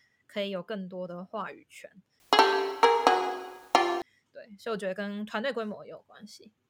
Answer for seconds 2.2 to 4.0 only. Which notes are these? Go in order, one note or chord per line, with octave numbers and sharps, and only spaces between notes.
G#4
G4 A4
G#4 A#4
F#4 G#4
F4 G4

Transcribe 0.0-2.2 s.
可以有更多的话语权。